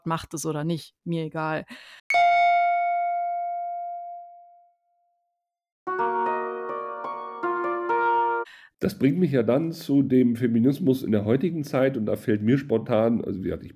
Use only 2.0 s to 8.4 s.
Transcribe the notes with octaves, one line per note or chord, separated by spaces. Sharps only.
F5 C#7
F#4
A#3
D#5
D5
C#6
F4
D5
A#4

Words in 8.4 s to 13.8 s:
Das bringt mich ja dann zu dem Feminismus in der heutigen Zeit und da fällt mir spontan, also wie gesagt, ich